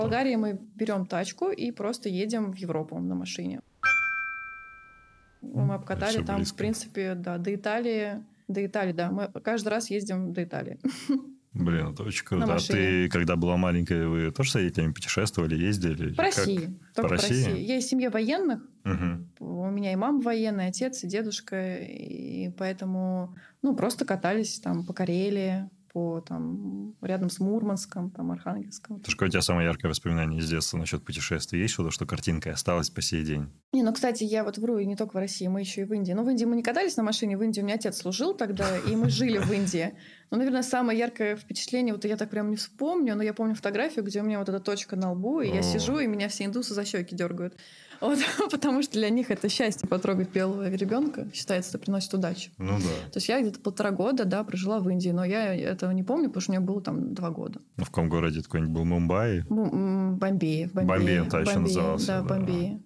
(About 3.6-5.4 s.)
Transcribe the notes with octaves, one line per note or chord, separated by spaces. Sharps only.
E6 G6 D7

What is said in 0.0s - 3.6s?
Болгарии мы берем тачку и просто едем в Европу на машине.